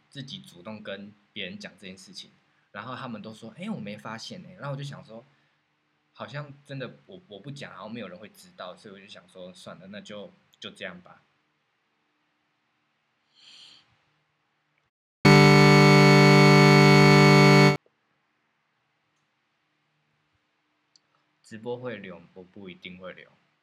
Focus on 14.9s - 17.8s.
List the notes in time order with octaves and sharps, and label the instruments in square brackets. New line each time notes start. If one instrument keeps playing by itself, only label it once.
[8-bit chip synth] D3 G3 C#7